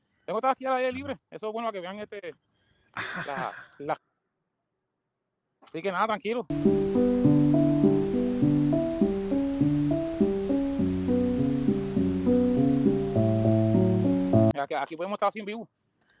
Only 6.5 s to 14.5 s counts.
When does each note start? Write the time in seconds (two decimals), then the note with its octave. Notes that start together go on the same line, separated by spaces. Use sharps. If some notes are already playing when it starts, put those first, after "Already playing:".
Already playing: D3 E4
6.65 G3
6.95 B3
7.24 D3
7.54 E4
7.83 G3
8.13 B3
8.42 D3
8.72 E4
9.01 G3
9.31 C#4
9.60 D3
9.91 E4
10.20 G3
10.49 C#4
10.79 F#2
11.08 B3
11.38 C#3
11.68 G3
11.96 F#2
12.26 B3
12.57 C#3
12.85 G3
13.15 A2
13.44 A2
13.74 F#3
14.04 C#4
14.33 A2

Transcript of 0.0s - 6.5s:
Tengo estar aquí al aire libre. Eso es bueno que vean este Así que nada, tranquilo.